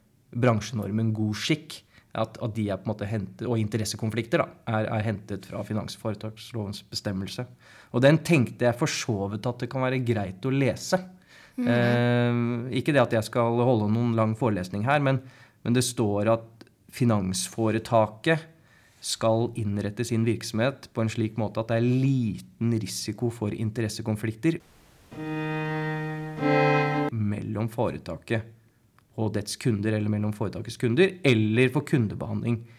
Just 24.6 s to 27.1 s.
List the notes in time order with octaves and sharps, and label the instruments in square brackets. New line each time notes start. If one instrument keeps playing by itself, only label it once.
[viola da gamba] D#3
D3 C4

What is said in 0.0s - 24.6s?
bransjenormen god skikk. At, at de er på en måte hentet, Og interessekonflikter da, er, er hentet fra finansforetakslovens bestemmelse. Og den tenkte jeg for så vidt at det kan være greit å lese. Mm. Eh, ikke det at jeg skal holde noen lang forelesning her, men, men det står at finansforetaket skal innrette sin virksomhet på en slik måte at det er liten risiko for interessekonflikter